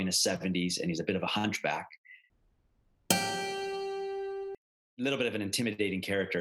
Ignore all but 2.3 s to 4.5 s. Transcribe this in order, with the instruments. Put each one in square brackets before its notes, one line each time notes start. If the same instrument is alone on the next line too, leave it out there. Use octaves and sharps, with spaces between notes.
[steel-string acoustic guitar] G4